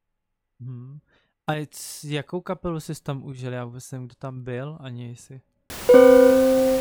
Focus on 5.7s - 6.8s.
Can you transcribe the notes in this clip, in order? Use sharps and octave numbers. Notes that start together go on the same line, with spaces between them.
B4
C4 C5